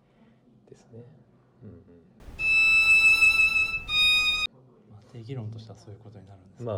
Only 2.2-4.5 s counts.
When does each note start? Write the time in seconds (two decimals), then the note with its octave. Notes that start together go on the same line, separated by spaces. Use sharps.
2.43 E6
3.91 D#6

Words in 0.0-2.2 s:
ですね。うんうん。